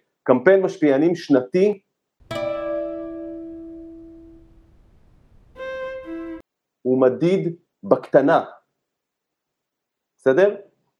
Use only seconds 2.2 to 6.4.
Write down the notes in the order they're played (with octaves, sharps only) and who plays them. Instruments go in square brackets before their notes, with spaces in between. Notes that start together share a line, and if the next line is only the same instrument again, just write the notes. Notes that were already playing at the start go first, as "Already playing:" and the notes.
[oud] E4 D5
[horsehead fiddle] C5
E4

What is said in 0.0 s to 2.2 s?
קמפיין משפיענים שנתי